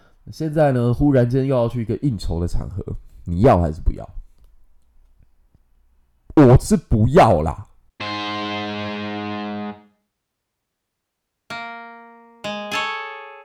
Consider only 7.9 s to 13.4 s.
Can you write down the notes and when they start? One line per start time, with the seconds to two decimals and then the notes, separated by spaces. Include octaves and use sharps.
8.01 G#2 C5
11.50 A#3
12.44 G#3
12.71 G#4 A4 C#5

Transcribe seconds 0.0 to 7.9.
现在呢，忽然间又要去一个应酬的场合，你要还是不要？我是不要啦，